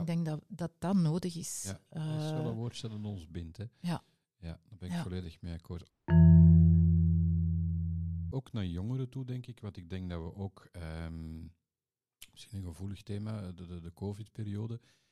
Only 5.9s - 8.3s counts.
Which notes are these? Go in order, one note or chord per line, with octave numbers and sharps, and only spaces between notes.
F2 E3